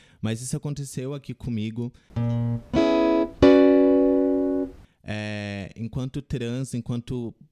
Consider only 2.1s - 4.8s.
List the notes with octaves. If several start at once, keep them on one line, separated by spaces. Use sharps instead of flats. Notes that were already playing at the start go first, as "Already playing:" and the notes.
A#2
B3 C#4 E4 G#4
C#4 F#4 B4 D5